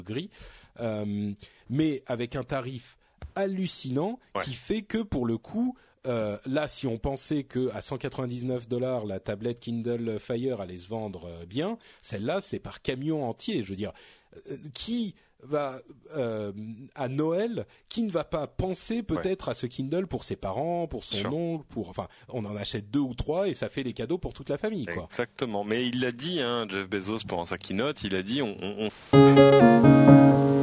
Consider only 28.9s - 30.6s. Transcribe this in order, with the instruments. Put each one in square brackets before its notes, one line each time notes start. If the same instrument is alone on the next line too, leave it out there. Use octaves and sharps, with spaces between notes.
[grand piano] C#3 [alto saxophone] G#4
[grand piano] C#4 [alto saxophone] G#4
[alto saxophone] G#4
[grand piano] A#3 [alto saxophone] F4
[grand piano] C#3 [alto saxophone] D#4
[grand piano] C#3
C#4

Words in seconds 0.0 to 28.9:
gris, mais avec un tarif hallucinant qui fait que pour le coup, euh, là, si on pensait que à 199 dollars la tablette Kindle Fire allait se vendre euh, bien, celle-là c'est par camion entier. Je veux dire, euh, qui va euh, à Noël, qui ne va pas penser peut-être à ce Kindle pour ses parents, pour son oncle, pour enfin, on en achète deux ou trois et ça fait les cadeaux pour toute la famille, quoi. Exactement. Mais il l'a dit, hein, Jeff Bezos pendant sa keynote, il a dit, on, on